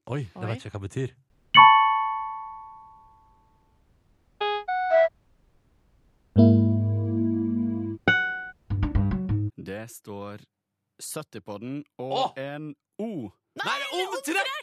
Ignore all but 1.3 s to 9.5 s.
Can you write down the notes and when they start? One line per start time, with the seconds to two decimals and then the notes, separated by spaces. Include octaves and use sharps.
1.54 A5 B5 C#6 A6 C#7 F#7
4.41 G#4
4.68 F#5
4.91 E5
6.36 G#2 G#3 A#3 E4
8.08 F#5
8.70 G2
8.83 D4
8.95 G2
9.11 F#3
9.29 G#2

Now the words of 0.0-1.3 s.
Oi, det Oi. vet ikke hva det betyr.